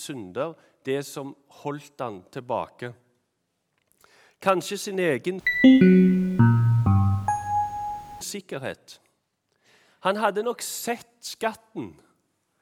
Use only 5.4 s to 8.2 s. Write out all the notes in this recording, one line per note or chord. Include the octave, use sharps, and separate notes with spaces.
B6
C4
F#3
A#2
G2
G#5